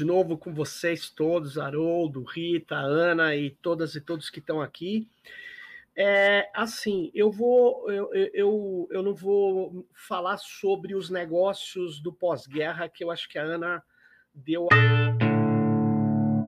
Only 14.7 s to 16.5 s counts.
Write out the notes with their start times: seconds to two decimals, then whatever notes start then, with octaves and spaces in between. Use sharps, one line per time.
14.71 A#2 D4 A4 D#6 A#6
15.21 A2 D3